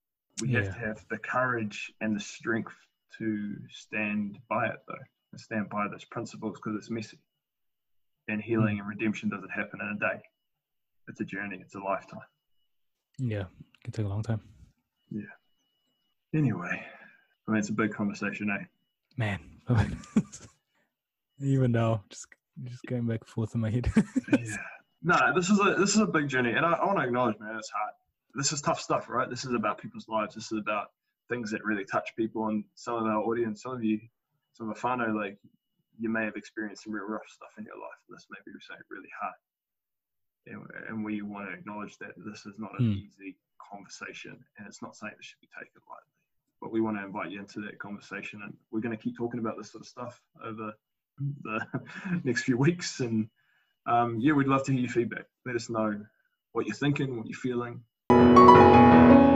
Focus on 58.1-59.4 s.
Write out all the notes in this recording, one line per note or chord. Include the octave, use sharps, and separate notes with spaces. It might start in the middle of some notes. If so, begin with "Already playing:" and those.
Already playing: F#1 B2 F#3 G#5 B5
E2
F#3 C#6
B5
F#1
G#5
B2 G#5
E2
C#4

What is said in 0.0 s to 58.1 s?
We have to have the courage and the strength to stand by it, though, and stand by those principles because it's messy. And healing and redemption doesn't happen in a day. It's a journey. It's a lifetime. Yeah. It can take a long time. Yeah. Anyway, I mean, it's a big conversation, eh? Man. Even now, just just going back and forth in my head. yeah. No, this is a this is a big journey, and I, I want to acknowledge, man, it's hard. This is tough stuff, right? This is about people's lives. This is about things that really touch people, and some of our audience, some of you, some of whānau, like you may have experienced some real rough stuff in your life, and this may be something really hard. And, and we want to acknowledge that this is not an Hmm. easy conversation, and it's not something that should be taken lightly. But we want to invite you into that conversation, and we're going to keep talking about this sort of stuff over the next few weeks. And um, yeah, we'd love to hear your feedback. Let us know what you're thinking, what you're feeling,